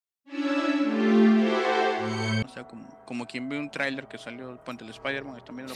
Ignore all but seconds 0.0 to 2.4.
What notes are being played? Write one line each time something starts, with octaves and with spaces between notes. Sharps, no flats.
C#4 D4 E4 E5
A3 F4 G4
E4 F#4 G4 A4 C5
A2 A3 G6 C#7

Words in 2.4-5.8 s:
O sea, como, como quien ve un tráiler que salió Puente el Spider-Man, están viendo